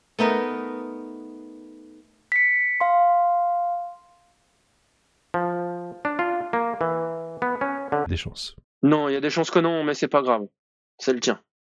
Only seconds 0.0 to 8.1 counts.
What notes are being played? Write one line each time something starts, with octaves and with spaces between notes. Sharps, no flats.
A3 B3 D#4 A#4
B6 C#7
F5 C6
F3
D4
F4
A#3
E3
B3
C#4
D3